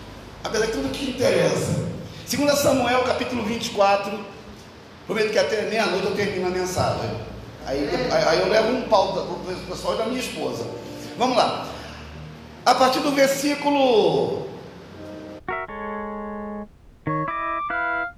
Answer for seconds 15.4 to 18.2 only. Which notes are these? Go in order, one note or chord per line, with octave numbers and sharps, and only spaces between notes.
F#4 A#4 E5
G#3 A4 C#5
D#3 C#5
E4 D#5 D6
E4 B4 F5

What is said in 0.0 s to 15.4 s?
Apesar de tudo que interessa. 2 Samuel, capítulo 24. Prometo que até meia-noite eu termino a mensagem. Aí, aí eu levo um pau para o pessoal da minha esposa. Vamos lá. A partir do versículo.